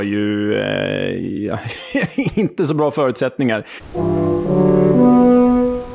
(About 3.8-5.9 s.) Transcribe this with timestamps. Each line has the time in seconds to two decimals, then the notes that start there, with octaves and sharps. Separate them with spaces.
3.95 G2 E3 F4
4.45 D3 F#3 G3
4.95 B3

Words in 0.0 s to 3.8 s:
ju eh, inte så bra förutsättningar